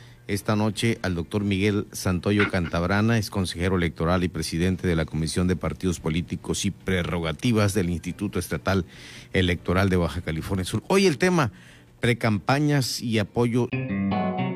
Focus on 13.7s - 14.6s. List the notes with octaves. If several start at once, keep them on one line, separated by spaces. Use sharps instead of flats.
C3
G2
F#3 G#3 A3 B3
C3 F#3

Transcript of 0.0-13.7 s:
esta noche al doctor Miguel Santoyo Cantabrana, es consejero electoral y presidente de la Comisión de Partidos Políticos y Prerrogativas del Instituto Estatal Electoral de Baja California Sur. Hoy el tema, precampañas y apoyo